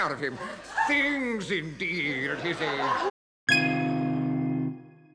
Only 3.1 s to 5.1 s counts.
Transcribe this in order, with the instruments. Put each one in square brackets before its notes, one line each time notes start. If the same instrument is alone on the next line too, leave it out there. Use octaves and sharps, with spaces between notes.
[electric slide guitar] C3 D#3 F4 [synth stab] G#6 D#7